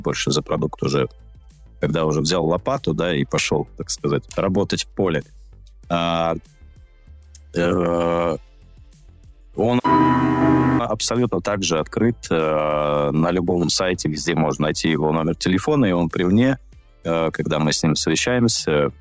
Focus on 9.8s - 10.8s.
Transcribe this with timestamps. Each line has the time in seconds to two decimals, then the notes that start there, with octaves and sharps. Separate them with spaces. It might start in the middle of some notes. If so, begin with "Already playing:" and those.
9.84 E2 C3 D#3 B5
10.41 E2 C3 D#3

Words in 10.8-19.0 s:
абсолютно также открыт э, на любом сайте, где можно найти его номер телефона, и он при мне э, когда мы с ним совещаемся,